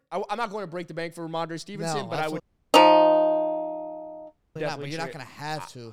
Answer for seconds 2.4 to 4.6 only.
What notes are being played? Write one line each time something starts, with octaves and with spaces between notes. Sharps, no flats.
F3 D#4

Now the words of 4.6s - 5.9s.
absolutely not, definitely. but you're not gonna have to.